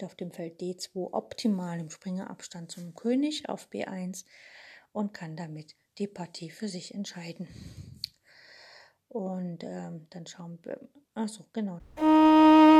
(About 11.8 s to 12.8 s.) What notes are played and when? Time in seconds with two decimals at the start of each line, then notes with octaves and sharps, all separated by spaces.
12.00 D#4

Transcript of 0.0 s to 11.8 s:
auf dem Feld D2 optimal im Springerabstand zum König auf B1 und kann damit die Partie für sich entscheiden. Und ähm, dann schauen wir, achso, genau,